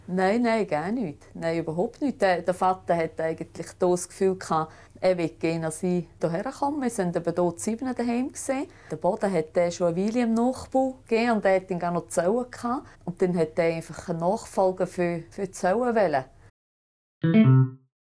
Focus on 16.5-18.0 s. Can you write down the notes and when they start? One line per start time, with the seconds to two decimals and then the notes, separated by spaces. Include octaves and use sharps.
17.24 E3
17.34 A3
17.44 C3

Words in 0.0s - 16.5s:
Nein, nein, gar nicht. Nein, überhaupt nicht. Der, der Vater hatte eigentlich das Gefühl gehabt, er will gerne, als ich hierher komme. Wir waren eben hier sieben daheim. Gewesen. Der Boden hat schon eine Weile im Nachbau gegeben und er hatte noch Zellen. Gehabt. Und dann hat er einfach einen Nachfolger für, für die Zellen wollen.